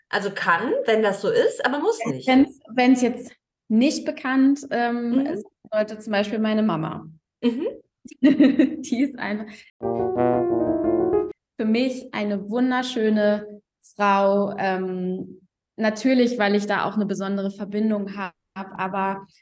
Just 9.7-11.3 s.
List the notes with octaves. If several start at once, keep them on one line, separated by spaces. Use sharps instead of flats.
A#2 G4
F#4
B2 F4
F4
A#2 E4
D#4
E4
A2 F4
F#4
G#4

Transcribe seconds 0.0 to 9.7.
Also kann, wenn das so ist, aber muss nicht. Wenn es jetzt nicht bekannt ähm, mhm. sollte, zum Beispiel meine Mama. Mhm. Die ist einfach